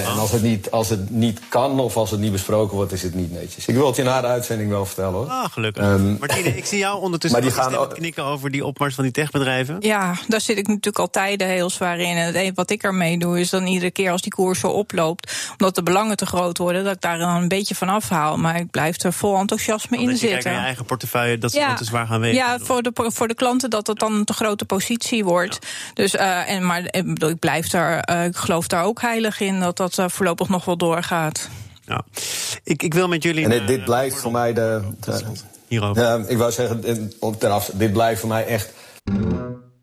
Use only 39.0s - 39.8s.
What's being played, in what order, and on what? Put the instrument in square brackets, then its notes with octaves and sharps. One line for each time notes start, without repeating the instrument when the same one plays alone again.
[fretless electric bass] G2
A2
F2
B2